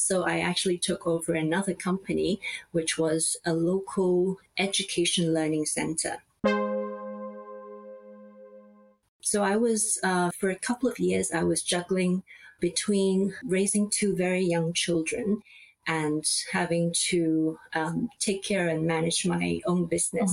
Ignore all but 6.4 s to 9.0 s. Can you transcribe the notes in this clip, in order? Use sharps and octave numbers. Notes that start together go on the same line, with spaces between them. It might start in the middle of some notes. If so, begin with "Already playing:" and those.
G#3 C5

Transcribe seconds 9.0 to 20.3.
So I was, uh, for a couple of years, I was juggling between raising two very young children and having to um, take care and manage my own business.